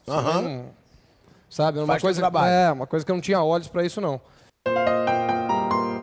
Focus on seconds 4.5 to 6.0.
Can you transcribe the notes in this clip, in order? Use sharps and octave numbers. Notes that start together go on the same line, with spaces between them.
A#2 C5
F5
A#2 D#5
A#2 G5
A#2 G5
G3 A#5
A#2 C6